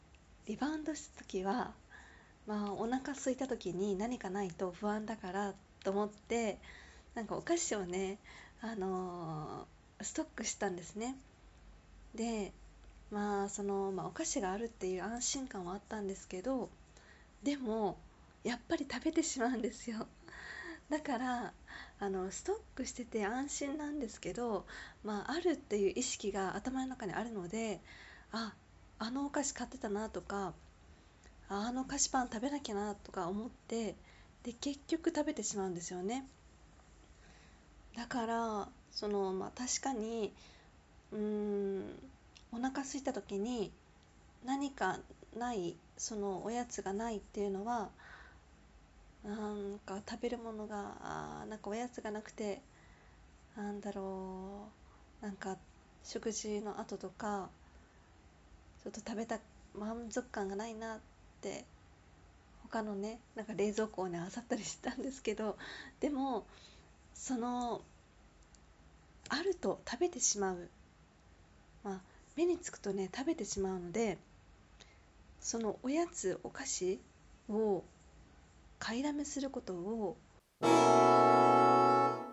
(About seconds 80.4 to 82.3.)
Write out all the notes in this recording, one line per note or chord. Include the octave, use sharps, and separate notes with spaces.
B2 A#3 C#4 E4 A4